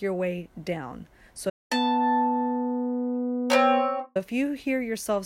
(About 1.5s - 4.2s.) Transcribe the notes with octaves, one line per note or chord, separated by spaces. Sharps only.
B3 A5
C4 C#4 C#5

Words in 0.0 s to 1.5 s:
your way down. So